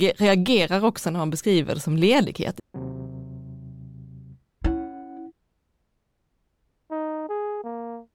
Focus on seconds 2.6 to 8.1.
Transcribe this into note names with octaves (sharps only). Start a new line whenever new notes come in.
D#2 C3 F#3
C#4 E4 F#5
D#4
G#4
A#3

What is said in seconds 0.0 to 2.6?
reagerar också när man beskriver det som ledighet.